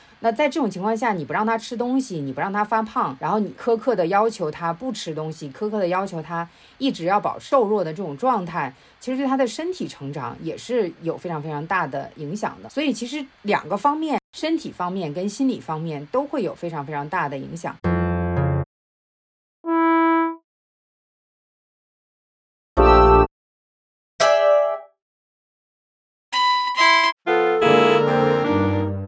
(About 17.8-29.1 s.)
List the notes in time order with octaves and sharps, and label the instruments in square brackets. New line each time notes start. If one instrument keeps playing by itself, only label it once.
[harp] F2
C#3
[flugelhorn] E4
[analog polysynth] A#1 G4 E6 [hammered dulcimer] F3 A3 D4
[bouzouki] G#4 D5 E5 G5
[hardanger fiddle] B5
E4 C6
[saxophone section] F3 B3 F4 [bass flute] A4
[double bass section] D3 G#3 A#3 [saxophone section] E4 F4 G#4 [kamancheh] A#4
[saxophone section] F2 C4
[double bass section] G2 [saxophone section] A#2 D4 [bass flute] D#4